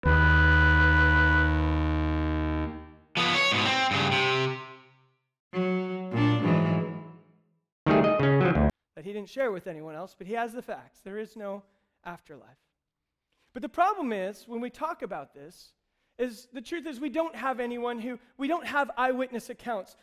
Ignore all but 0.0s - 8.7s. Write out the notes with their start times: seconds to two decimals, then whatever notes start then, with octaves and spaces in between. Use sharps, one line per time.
0.05 D#2 B4
3.17 F3 B3
3.35 C#5
3.52 G#2 B2
3.65 C4
3.91 G2 C#3
4.12 C3
5.53 F#3
6.12 A#2 D4
6.43 G#2 E3 F#3
7.86 D#3 G3 A3 G#4
8.04 D#5
8.20 C#3 C#4
8.41 F3 F#3
8.55 D2